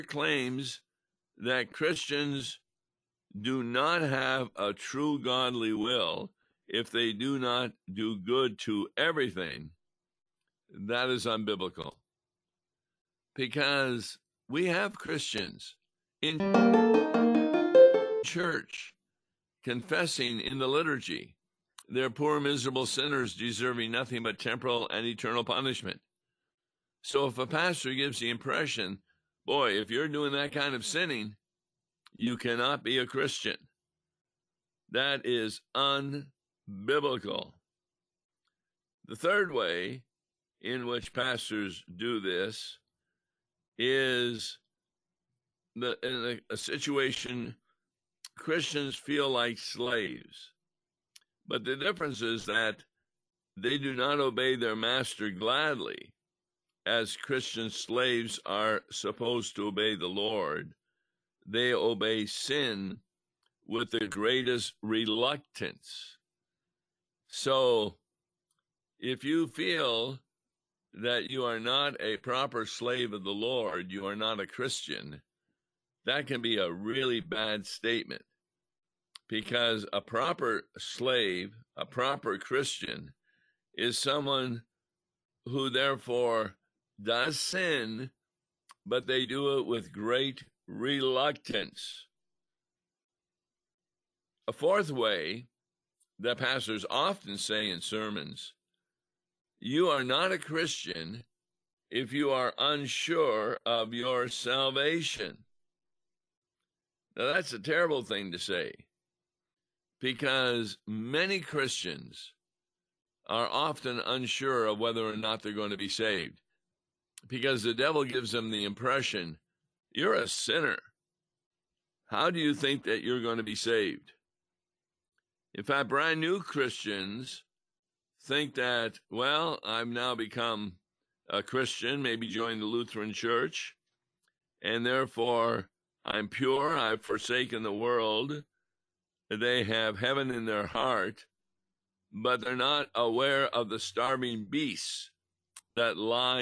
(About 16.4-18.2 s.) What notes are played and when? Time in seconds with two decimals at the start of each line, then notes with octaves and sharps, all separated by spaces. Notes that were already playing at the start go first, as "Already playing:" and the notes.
Already playing: G3
16.54 A#3
16.73 A4
16.94 D#4
17.14 A#3
17.35 D#4
17.53 F4
17.75 C5
17.94 A4